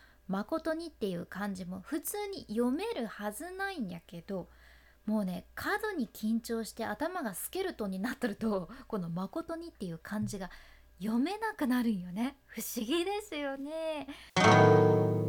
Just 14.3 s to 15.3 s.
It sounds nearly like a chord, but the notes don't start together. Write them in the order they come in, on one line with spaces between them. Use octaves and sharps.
F#3 D#4 A2 B3 D#3